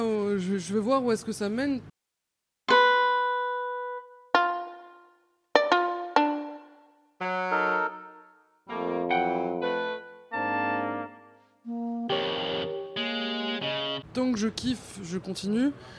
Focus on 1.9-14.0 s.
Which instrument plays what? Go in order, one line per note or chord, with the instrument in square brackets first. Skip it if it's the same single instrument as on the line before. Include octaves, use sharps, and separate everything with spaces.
[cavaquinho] B4 C6
[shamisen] F4
D5
F4
D4
[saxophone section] F#3
[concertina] D#4 A4 A#4
[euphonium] F2 [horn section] G3 A3 A#3
[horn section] E3 F#3 [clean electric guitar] F#5 G5
[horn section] A3 B4
[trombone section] G#2 C4 D4 [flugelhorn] A#3 [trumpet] A5
[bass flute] A#3
[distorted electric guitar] F2 D#3 [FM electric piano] G4 C#5 [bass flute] A#4
[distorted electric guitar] G#3 [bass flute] A#3
[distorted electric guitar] C#3 [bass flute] D#5